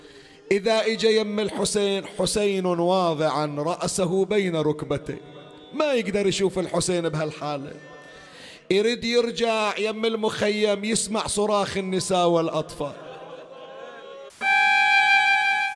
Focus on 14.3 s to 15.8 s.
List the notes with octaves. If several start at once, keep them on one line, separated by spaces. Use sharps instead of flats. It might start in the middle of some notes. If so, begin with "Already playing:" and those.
G5 G#5